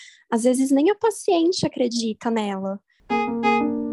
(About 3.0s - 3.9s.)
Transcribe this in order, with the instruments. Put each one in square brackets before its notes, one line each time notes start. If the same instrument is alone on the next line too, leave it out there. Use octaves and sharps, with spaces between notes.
[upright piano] A#3 [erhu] G#4
[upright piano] A#3
[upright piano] A#3 [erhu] G#4
[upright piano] D4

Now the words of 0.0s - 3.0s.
Às vezes nem a paciente acredita nela.